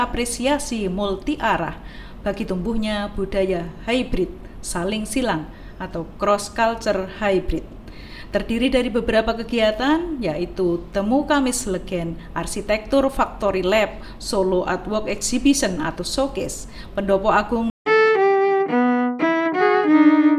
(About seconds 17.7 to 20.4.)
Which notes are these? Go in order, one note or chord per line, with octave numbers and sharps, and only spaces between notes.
A4
G4
B3
E4
F#4 G#4
D4 D#4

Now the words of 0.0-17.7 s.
apresiasi multi arah bagi tumbuhnya budaya hybrid, saling silang atau cross culture hybrid terdiri dari beberapa kegiatan yaitu Temu Kamis Legen, Arsitektur Factory Lab, Solo Artwork Exhibition atau Showcase, Pendopo Agung